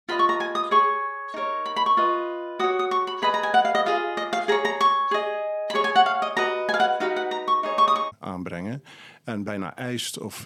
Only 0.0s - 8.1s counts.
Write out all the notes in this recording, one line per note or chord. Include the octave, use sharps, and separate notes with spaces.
F4 B4 D#5 B5
C#6
A#5
G#5
D#6
G#4 C#5 C#6
D#4 A#4 C#5
B5
B5
C#6
F4 B4 D#5
F#4 C#5 D#6
D#6
C#6
B5
G#4 B4 D#5 B5
A#5
G#5
F#5
F5
D#5
F4 G#4 D#5 F5
D#5
F5
G#4 C#5 A#5
A#5
C#6
G#4 D#5
B5
G#4 C#5 C#6
G#5
F#5
F5
D#5
F#4 B4 D#5 A#5
G#5
F5
F#5
D#4 F#4 B4 F5
F#5
A#5
C#6
D#4 G#4 C#5
C#6
D#6
C#6